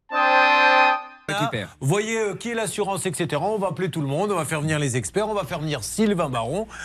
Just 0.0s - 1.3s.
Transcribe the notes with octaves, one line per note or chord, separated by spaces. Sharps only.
C4 D4 C5 G5 A5 D#6